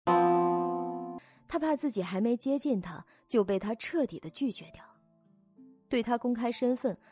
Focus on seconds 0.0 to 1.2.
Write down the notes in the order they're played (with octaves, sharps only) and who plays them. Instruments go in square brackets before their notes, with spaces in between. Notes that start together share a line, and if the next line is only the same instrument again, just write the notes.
[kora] F3 B3 C4